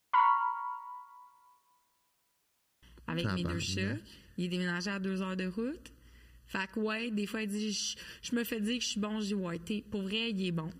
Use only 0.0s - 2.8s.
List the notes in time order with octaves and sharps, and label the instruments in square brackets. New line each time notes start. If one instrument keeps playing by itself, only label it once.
[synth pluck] A#5 B5 C#6 F6